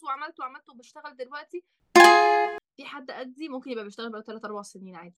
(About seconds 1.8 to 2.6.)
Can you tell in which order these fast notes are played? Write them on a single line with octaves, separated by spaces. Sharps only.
F4 G#5 G#4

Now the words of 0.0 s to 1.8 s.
وعملت وعملت وبشتغل دلوقتي